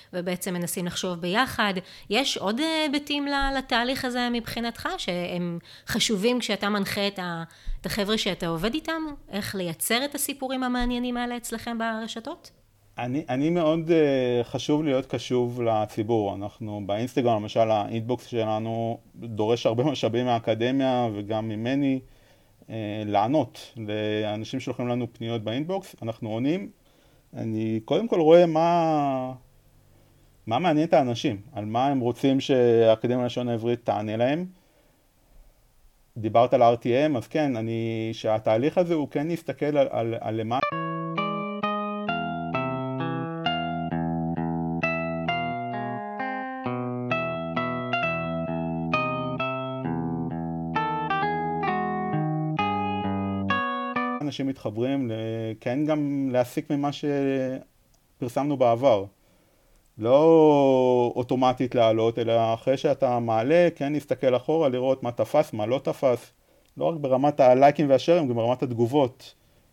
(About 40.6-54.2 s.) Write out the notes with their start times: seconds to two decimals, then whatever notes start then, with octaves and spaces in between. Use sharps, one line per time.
40.63 D5
40.72 E3 C#5
41.17 G#3 D5
41.63 G#3 D#5
42.08 E2 F5
42.54 C3 E5
43.00 E3
43.46 E2 F5
43.92 E2
44.37 E2
44.83 E2 E5
45.28 B2 F5
45.73 G#3
46.20 C4
46.66 B2
47.11 E2 E5
47.56 B2 E5
47.93 F5
48.03 E2 E5
48.48 E2
48.93 C3 D#5
49.39 C3 E5
49.85 E2
50.31 E2
50.76 D#3 A4
51.10 G4
51.22 E2 G#4
51.63 G4
51.67 G#3 F#4
52.13 D#3
52.59 G2 G#4
53.04 G2
53.50 B3 C#5
53.96 B3 D5